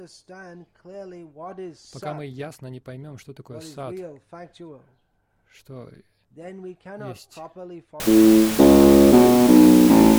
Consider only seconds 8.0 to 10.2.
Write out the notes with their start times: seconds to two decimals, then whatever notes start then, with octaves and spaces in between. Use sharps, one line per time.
8.07 A2
8.59 C#2
9.12 B2
9.48 B1
9.89 A1